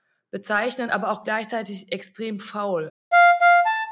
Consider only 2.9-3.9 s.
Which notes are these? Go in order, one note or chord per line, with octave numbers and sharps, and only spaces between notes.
F5
F5
A5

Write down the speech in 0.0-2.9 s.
bezeichnen, aber auch gleichzeitig extrem faul.